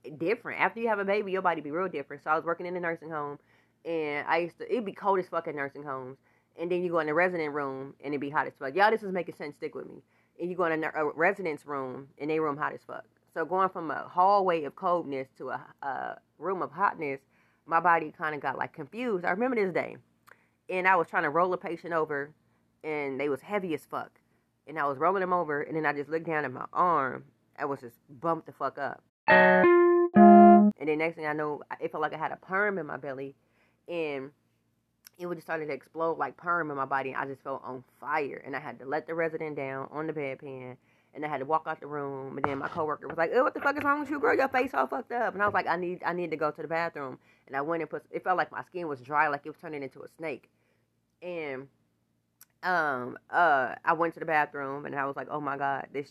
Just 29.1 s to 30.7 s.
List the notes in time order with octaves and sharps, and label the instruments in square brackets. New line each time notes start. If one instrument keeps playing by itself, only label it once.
[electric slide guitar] F#3 D#5 A5
F4
[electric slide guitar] G#3 [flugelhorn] F4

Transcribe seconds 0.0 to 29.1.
different. After you have a baby, your body be real different. So I was working in a nursing home, and I used to it'd be cold as fuck in nursing homes, and then you go in the resident room and it'd be hot as fuck. Y'all, this is making sense. Stick with me. And you go in a, a residence room and they room hot as fuck. So going from a hallway of coldness to a, a room of hotness, my body kind of got like confused. I remember this day, and I was trying to roll a patient over, and they was heavy as fuck, and I was rolling them over, and then I just looked down at my arm, I was just bumped the fuck up.